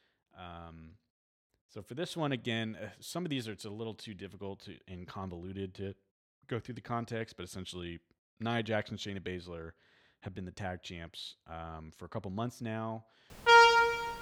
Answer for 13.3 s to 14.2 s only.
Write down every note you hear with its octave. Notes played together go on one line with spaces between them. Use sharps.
A#4